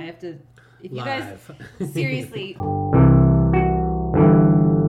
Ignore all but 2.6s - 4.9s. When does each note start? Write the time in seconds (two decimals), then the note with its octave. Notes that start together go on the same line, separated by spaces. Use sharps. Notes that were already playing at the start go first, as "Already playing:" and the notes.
Already playing: G1 G2 G4
2.93 C2 C3 E3
3.53 F#4
4.14 G1 G2 E3